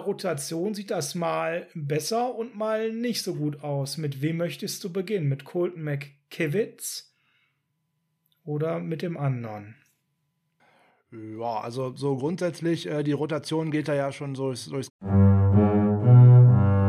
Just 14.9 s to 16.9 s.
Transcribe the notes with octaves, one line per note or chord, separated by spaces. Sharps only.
G2
G#2
B2
G2